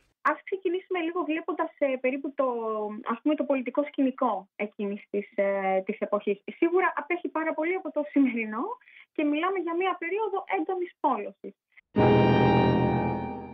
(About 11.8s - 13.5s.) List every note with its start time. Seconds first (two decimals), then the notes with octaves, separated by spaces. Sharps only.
11.96 F1 E2 B2 G#3 G5 A#5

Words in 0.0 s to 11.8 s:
Ας ξεκινήσουμε λίγο βλέποντας ε, περίπου το, ας πούμε, το πολιτικό σκηνικό εκείνης της, ε, της εποχής. Σίγουρα απέχει πάρα πολύ από το σημερινό και μιλάμε για μια περίοδο έντονης πόλωσης.